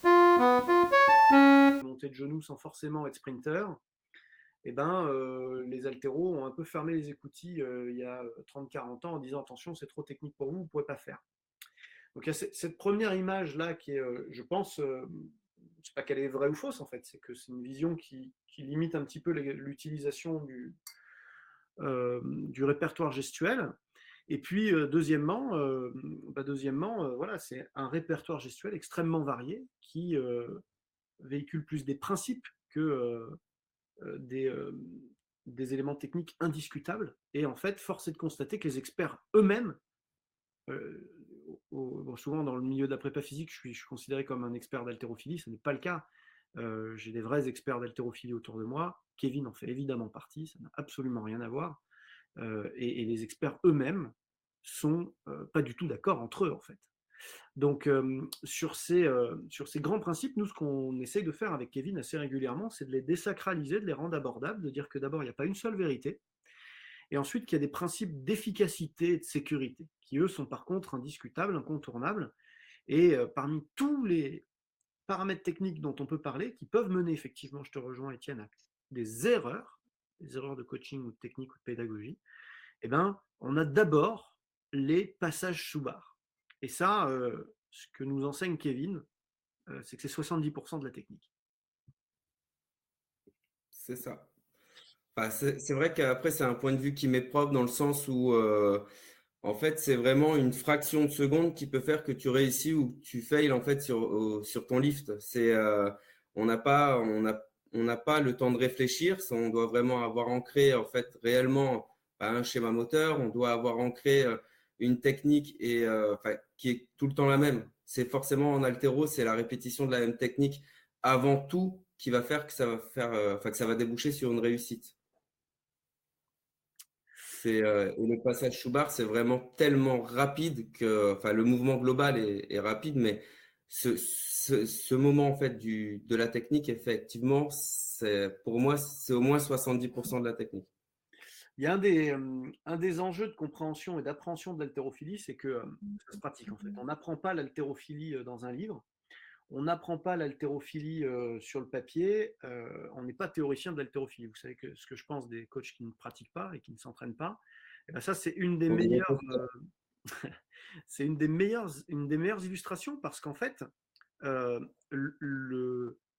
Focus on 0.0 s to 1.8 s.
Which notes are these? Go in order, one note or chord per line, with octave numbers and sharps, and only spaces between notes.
F4
B3
F4
C#5
A5
C#4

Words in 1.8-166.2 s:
montées de genoux sans forcément être sprinter, eh ben, les haltéros ont un peu fermé les écoutilles il y a 30-40 ans en disant attention, c'est trop technique pour vous, vous ne pouvez pas faire. Donc il y a cette première image là qui est, je pense, c'est pas qu'elle est vraie ou fausse en fait, c'est que c'est une vision qui, limite un petit peu l'utilisation du, euh, du répertoire gestuel. Et puis deuxièmement, bah, deuxièmement, voilà, c'est un répertoire gestuel extrêmement varié qui véhicule plus des principes que des, des éléments techniques indiscutables. Et en fait, force est de constater que les experts eux-mêmes souvent dans le milieu de la prépa physique, je suis, considéré comme un expert d'haltérophilie, ce n'est pas le cas. Euh, j'ai des vrais experts d'haltérophilie autour de moi. Kevin en fait évidemment partie, ça n'a absolument rien à voir. Euh, et, les experts eux-mêmes sont euh, pas du tout d'accord entre eux en fait. Donc sur, ces, sur ces grands principes, nous ce qu'on essaye de faire avec Kevin assez régulièrement, c'est de les désacraliser, de les rendre abordables, de dire que d'abord il n'y a pas une seule vérité, et ensuite qu'il y a des principes d'efficacité et de sécurité, qui eux sont par contre indiscutables, incontournables, et euh, parmi tous les paramètres techniques dont on peut parler, qui peuvent mener effectivement, je te rejoins Étienne, à des erreurs, des erreurs de coaching ou de technique ou de pédagogie, eh ben, on a d'abord les passages sous barre. Et ça, euh, ce que nous enseigne Kevin, euh, c'est que c'est 70% de la technique. C'est ça c'est vrai qu'après, c'est un point de vue qui m'est propre dans le sens où, euh, en fait, c'est vraiment une fraction de seconde qui peut faire que tu réussis ou tu fails en fait sur, ton lift. C'est, euh, on n'a pas, le temps de réfléchir. On doit vraiment avoir ancré en fait réellement bah, un schéma moteur. On doit avoir ancré euh, une technique qui est tout le temps la même. C'est forcément en altéro, c'est la répétition de la même technique avant tout qui va faire que ça va faire, que ça va déboucher sur une réussite. Euh, et le passage sous barre, c'est vraiment tellement rapide que, enfin, le mouvement global est, rapide, mais ce, moment en fait de la technique, effectivement, pour moi, c'est au moins 70% de la technique. Il y a un des, euh, un des enjeux de compréhension et d'appréhension de l'haltérophilie, c'est que euh, ça se pratique en fait. On n'apprend pas l'haltérophilie dans un livre, on n'apprend pas l'haltérophilie sur le papier, on n'est pas théoricien de l'haltérophilie. Vous savez que ce que je pense des coachs qui ne pratiquent pas et qui ne s'entraînent pas, eh ben, ça c'est une des meilleures, c'est une des meilleures, une des meilleures illustrations parce qu'en fait, le,